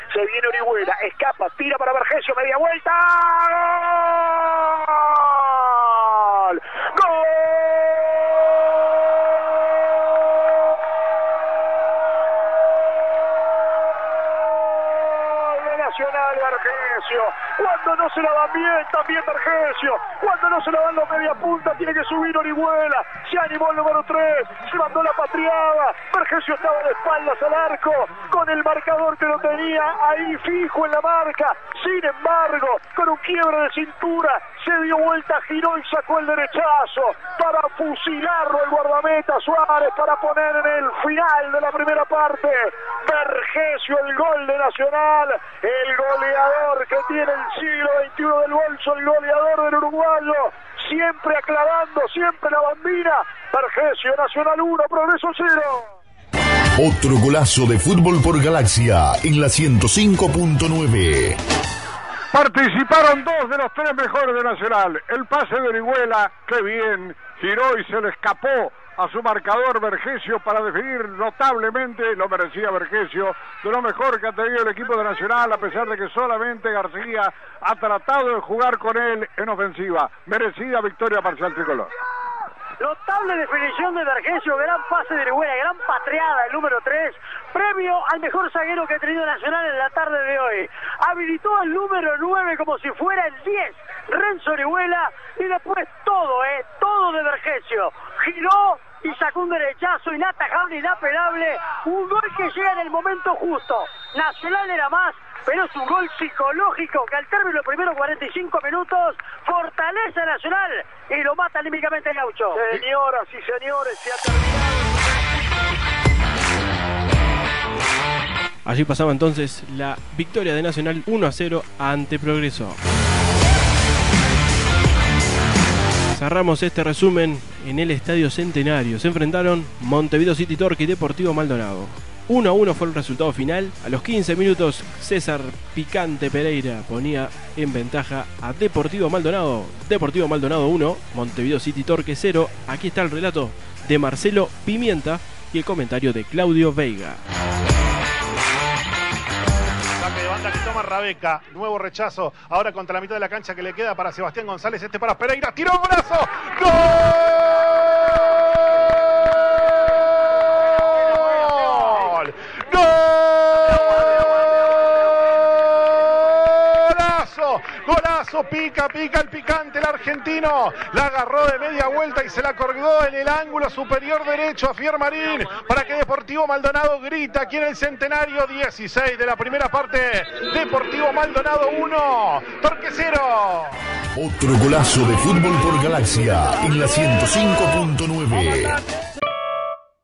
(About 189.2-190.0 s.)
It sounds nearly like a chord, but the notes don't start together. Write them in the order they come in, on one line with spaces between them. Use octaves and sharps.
D5 E5 C#5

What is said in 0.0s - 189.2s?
Se viene Orihuela. Escapa, tira para Vergesio. Media vuelta. ¡Gol! ¡Gol! Nacional Vergesio. Cuando no se la dan bien, también Vergesio. Cuando no se la dan los media punta, tiene que subir Orihuela. Se animó el número 3. Se mandó la patriada. Vergesio estaba de espaldas al arco. Con el marcador que lo tenía ahí fijo en la marca. Sin embargo, con un quiebre de cintura, se dio vuelta, giró y sacó el derechazo para fusilarlo el guardameta Suárez para poner en el final de la primera parte. Vergesio, el gol de Nacional, el goleador que tiene el siglo XXI del bolso, el goleador del uruguayo, siempre aclarando, siempre la bambina. Vergesio, Nacional 1, Progreso 0. Otro golazo de fútbol por Galaxia en la 105.9. Participaron dos de los tres mejores de Nacional. El pase de Orihuela, qué bien, giró y se le escapó a su marcador Vergesio para definir notablemente, lo merecía Vergesio, de lo mejor que ha tenido el equipo de Nacional, a pesar de que solamente García ha tratado de jugar con él en ofensiva. Merecida victoria parcial tricolor. Notable definición de Vergesio, gran pase de Orihuela, gran patreada el número 3, premio al mejor zaguero que ha tenido Nacional en la tarde de hoy. Habilitó al número 9 como si fuera el 10, Renzo Orihuela, y después todo, eh, todo de Vergesio. Giró y sacó un derechazo inatajable, inapelable, un gol que llega en el momento justo. Nacional era más, pero es un gol psicológico que al término de los primeros 45 minutos fortalece a Nacional y lo mata límicamente el gaucho. Señoras y señores, se ha terminado. Allí pasaba entonces la victoria de Nacional 1 a 0 ante Progreso. Cerramos este resumen en el Estadio Centenario. Se enfrentaron Montevideo City Torque y Deportivo Maldonado. 1 a 1 fue el resultado final. A los 15 minutos, César Picante Pereira ponía en ventaja a Deportivo Maldonado. Deportivo Maldonado 1, Montevideo City Torque 0. Aquí está el relato de Marcelo Pimienta y el comentario de Claudio Veiga. Saque de banda que toma Rabeca. Nuevo rechazo. Ahora contra la mitad de la cancha que le queda para Sebastián González. Este para Pereira. Tiró golazo. ¡Gol! Pica, pica el picante, el argentino. La agarró de media vuelta y se la colgó en el ángulo superior derecho a Fier Marín para que Deportivo Maldonado grita aquí en el centenario 16 de la primera parte. Deportivo Maldonado 1, Torque 0. Otro golazo de fútbol por Galaxia en la 105.9.